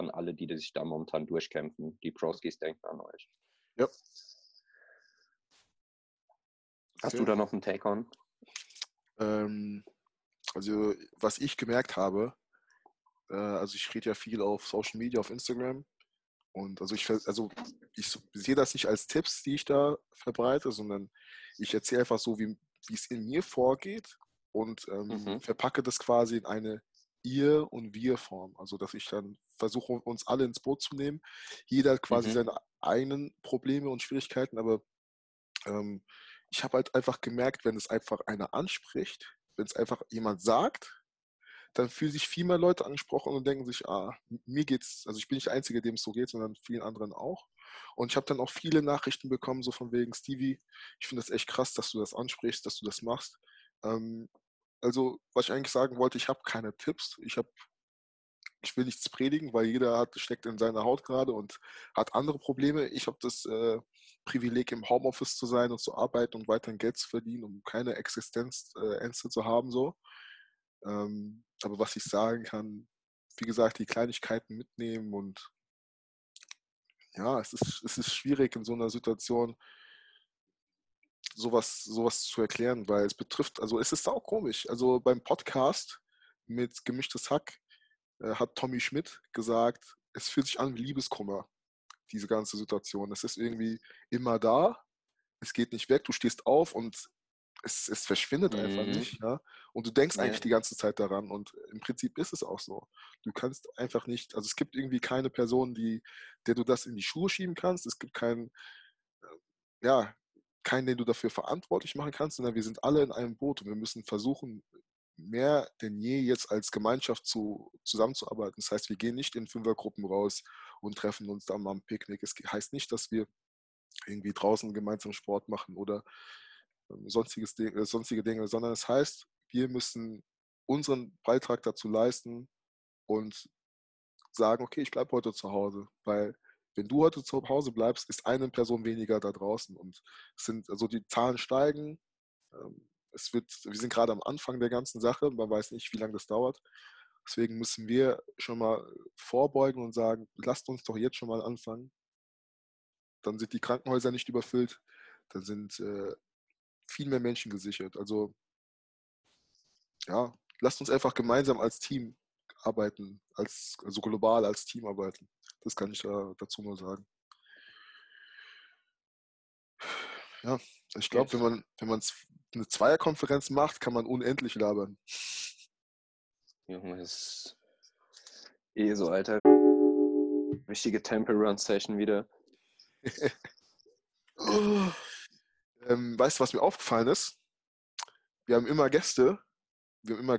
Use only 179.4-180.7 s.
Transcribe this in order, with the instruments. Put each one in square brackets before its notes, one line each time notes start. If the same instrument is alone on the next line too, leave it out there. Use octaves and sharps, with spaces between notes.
[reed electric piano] D4 F#4 G#4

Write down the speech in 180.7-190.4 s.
Richtige Temple Run Session wieder. ähm, weißt du, was mir aufgefallen ist? Wir haben immer Gäste. Wir haben immer